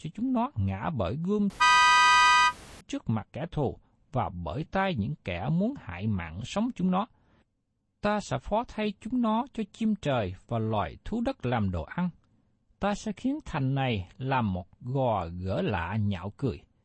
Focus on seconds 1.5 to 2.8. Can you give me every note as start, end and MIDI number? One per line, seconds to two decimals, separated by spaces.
1.61 2.47 83
1.61 2.47 87
1.61 2.47 91